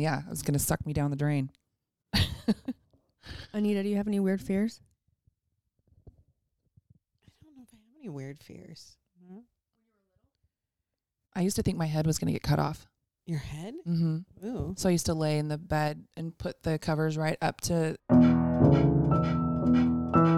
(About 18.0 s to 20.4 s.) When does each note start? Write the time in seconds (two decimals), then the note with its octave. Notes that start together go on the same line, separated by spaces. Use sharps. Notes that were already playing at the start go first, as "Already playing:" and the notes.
18.09 E2 B2
18.60 D2 C#3 E3
19.11 E2 B2 E6
19.62 E2 B2
20.14 E3 E6